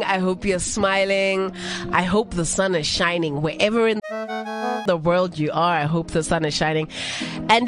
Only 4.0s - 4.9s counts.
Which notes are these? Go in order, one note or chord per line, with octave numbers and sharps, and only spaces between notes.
D#5
A3 E5
A3 F#5
A3 G#5
B3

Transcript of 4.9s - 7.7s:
the world you are, I hope the sun is shining. And